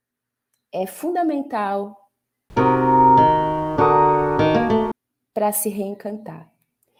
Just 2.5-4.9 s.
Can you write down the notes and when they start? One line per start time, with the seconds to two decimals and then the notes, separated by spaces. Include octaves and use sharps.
2.56 C3 D#4 F#4 A#4
3.17 D#3
3.78 D3 D4 F#4 A#4 D#5
4.39 D#3
4.55 A#3
4.70 A3